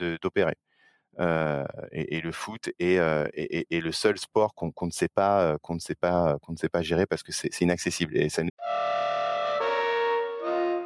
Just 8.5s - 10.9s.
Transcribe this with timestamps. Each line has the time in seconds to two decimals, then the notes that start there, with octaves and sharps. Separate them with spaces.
8.62 D5 E5 F5
9.60 A#4 C#5
10.42 F4 D#5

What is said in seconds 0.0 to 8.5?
d'opérer. Euh, et, le foot est, euh, le seul sport qu'on ne sait pas qu'on ne sait pas qu'on ne sait pas gérer parce que c'est inaccessible et